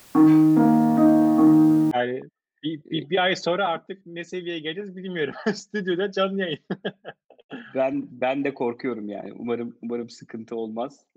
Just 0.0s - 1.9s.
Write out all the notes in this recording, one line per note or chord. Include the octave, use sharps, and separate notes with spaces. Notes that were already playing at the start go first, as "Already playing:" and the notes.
D#3
A#3
D#4
D#3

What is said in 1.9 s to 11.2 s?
Yani bir, bir, bir ay sonra artık ne seviyeye geleceğiz bilmiyorum. Stüdyoda canlı yayın. ben ben de korkuyorum yani. Umarım umarım sıkıntı olmaz.